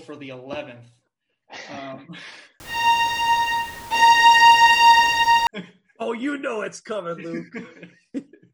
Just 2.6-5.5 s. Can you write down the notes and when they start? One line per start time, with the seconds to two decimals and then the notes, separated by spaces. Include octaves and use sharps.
2.71 A#5
3.95 A#5